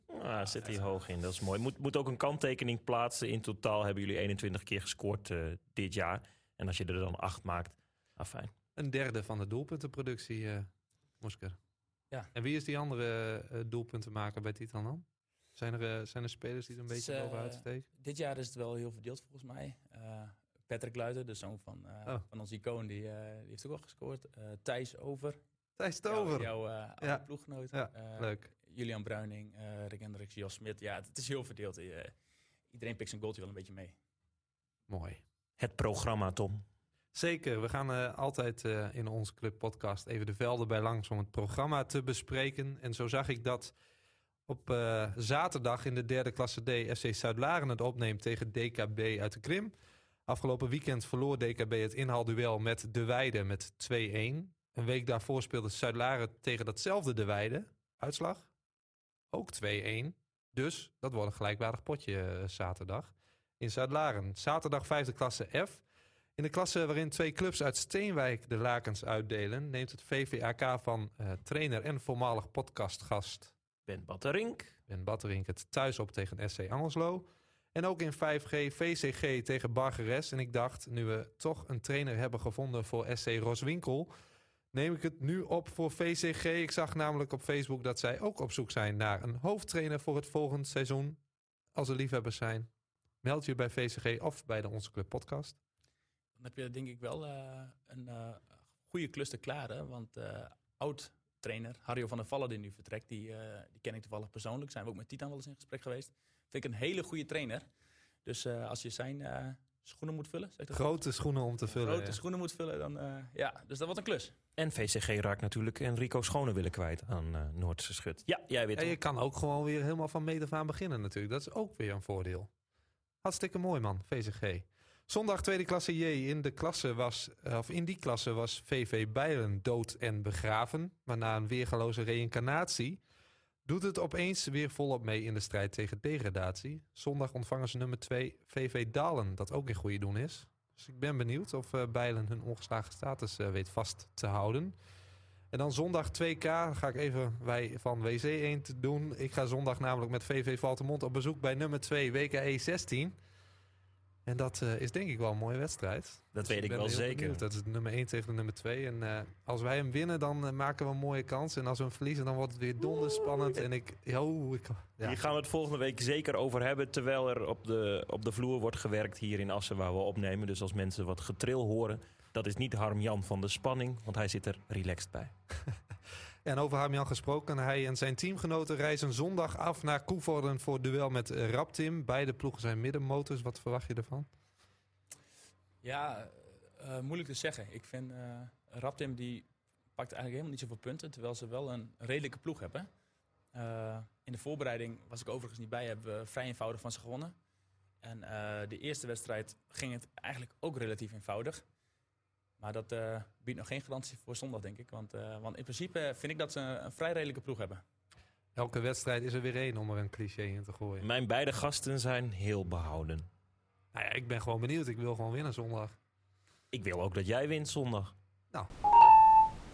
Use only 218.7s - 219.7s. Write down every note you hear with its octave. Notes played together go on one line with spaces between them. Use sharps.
G#5
A#5
A5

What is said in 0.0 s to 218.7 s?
Ah, zit hier hoog in, dat is mooi. Moet, moet ook een kanttekening plaatsen. In totaal hebben jullie 21 keer gescoord eh, dit jaar. En als je er dan 8 maakt, afijn. Een derde van de doelpuntenproductie, eh Mosker. Ja. En wie is die andere eh doelpuntenmaker bij Titan dan? Zijn er, eh, zijn er spelers die er een beetje bovenuit steken? Dit jaar is het wel heel verdeeld volgens mij. Eh, Patrick Luiten, de zoon van, eh, Oh. van ons icoon, die, eh, die heeft ook wel gescoord. Eh, Thijs Over, Thijs jouw, Tover. jouw eh, Ja. ploeggenoot. Ja, Eh, Leuk. Julian Bruining, eh Rick Hendricks, Jos Smit. Ja, het, is heel verdeeld. Eh, iedereen pikt zijn goaltje wel een beetje mee. Mooi. Het programma, Tom. Zeker, we gaan eh, altijd eh, in onze club podcast even de velden bij langs om het programma te bespreken. En zo zag ik dat op eh, zaterdag in de derde klasse D FC Zuid-Laren het opneemt tegen DKB uit de Krim. Afgelopen weekend verloor DKB het inhaalduel met De Weide met 2-1. Een week daarvoor speelde Zuid-Laren tegen datzelfde De Weide. Uitslag? Ook 2-1. Dus dat wordt een gelijkwaardig potje eh, zaterdag. In Zuid-Laren. Zaterdag vijfde klasse F. In de klasse waarin twee clubs uit Steenwijk de lakens uitdelen, neemt het VVAK van eh, trainer en voormalig podcastgast Ben Batterink. Ben Batterink het thuis op tegen SC Angelslo. En ook in 5G VCG tegen Bargeres. En ik dacht, nu we toch een trainer hebben gevonden voor SC Roswinkel, neem ik het nu op voor VCG. Ik zag namelijk op Facebook dat zij ook op zoek zijn naar een hoofdtrainer voor het volgend seizoen. Als er liefhebbers zijn, meld je bij VCG of bij de Onze Club podcast. Dan heb je denk ik wel eh, een eh, goede klus te klaren. Want eh, oud-trainer Harjo van der Vallen die nu vertrekt, die, die ken ik toevallig persoonlijk. Zijn we ook met Titan wel eens in gesprek geweest. Vind ik een hele goede trainer. Dus als je zijn schoenen moet vullen, zeg goed? Grote schoenen om te vullen. grote ja. schoenen moet vullen, dan eh, ja, dus dat wordt een klus. En VCG raakt natuurlijk Enrico Schone willen kwijt aan eh, Noordse Schut. Ja, jij weet En je het. kan ook gewoon weer helemaal van meet af aan beginnen natuurlijk. Dat is ook weer een voordeel. Hartstikke mooi man, VCG. Zondag tweede klasse J. In, de klasse was, eh, of in die klasse was VV Bijlen dood en begraven. Maar na een weergaloze reïncarnatie doet het opeens weer volop mee in de strijd tegen degradatie. Zondag ontvangen ze nummer 2 VV Dalen, dat ook in goede doen is. Dus ik ben benieuwd of eh, Bijlen hun ongeslagen status eh, weet vast te houden. En dan zondag 2K ga ik even wij van WC 1 te doen. Ik ga zondag namelijk met VV Valtemont op bezoek bij nummer 2 WKE 16. En dat eh, is denk ik wel een mooie wedstrijd. Dat Dus weet ik wel zeker. benieuwd. Dat is nummer 1 tegen de nummer 2. En eh, als wij hem winnen, dan eh, maken we een mooie kans. En als we hem verliezen, dan wordt het weer donderspannend. En ik... Oh, ik ja. Hier gaan we het volgende week zeker over hebben. Terwijl er op de, op de vloer wordt gewerkt hier in Assen waar we opnemen. Dus als mensen wat getril horen, dat is niet Harm-Jan van de spanning. Want hij zit er relaxed bij. En over Harmjan gesproken, hij en zijn teamgenoten reizen zondag af naar Koevorden voor duel met Raptim. Beide ploegen zijn middenmotors. Wat verwacht je ervan? Ja, eh, eh, moeilijk te zeggen. Ik vind eh Raptim die pakt eigenlijk helemaal niet zoveel punten, terwijl ze wel een redelijke ploeg hebben. In de voorbereiding was ik overigens niet bij, hebben we vrij eenvoudig van ze gewonnen. En de eerste wedstrijd ging het eigenlijk ook relatief eenvoudig. Maar dat eh, biedt nog geen garantie voor zondag, denk ik. Want, eh, want in principe vind ik dat ze een, een vrij redelijke ploeg hebben. Elke wedstrijd is er weer één om er een cliché in te gooien. Mijn beide gasten zijn heel behouden. Nou ja, ik ben gewoon benieuwd. Ik wil gewoon winnen zondag. Ik wil ook dat jij wint zondag. Nou,